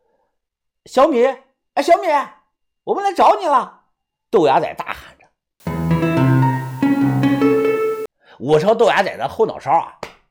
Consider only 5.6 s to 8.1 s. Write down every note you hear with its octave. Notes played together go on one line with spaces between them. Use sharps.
E2
E3
E4
C3
A#5
C#4
C2
C#4
A4
A4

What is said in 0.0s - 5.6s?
小米，哎，小米，我们来找你了！豆芽仔大喊着。